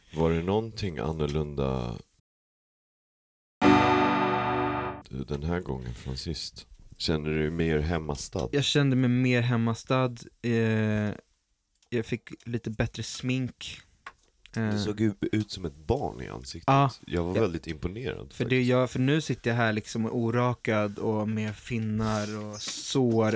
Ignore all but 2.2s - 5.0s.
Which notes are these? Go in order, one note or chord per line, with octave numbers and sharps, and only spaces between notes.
D2 G2 B2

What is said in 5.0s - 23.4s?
den här gången från sist? Känner du dig mer hemmastad? Jag kände mig mer hemmastad. Eh, jag fick lite bättre smink. Eh, Du såg ju ut som ett barn i ansiktet. Ja. jag var Ja. väldigt imponerad. för, det jag, för nu sitter jag här liksom orakad och med finnar och sår.